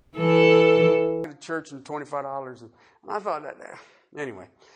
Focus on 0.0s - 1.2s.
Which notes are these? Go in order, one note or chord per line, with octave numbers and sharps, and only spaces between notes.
E3 A4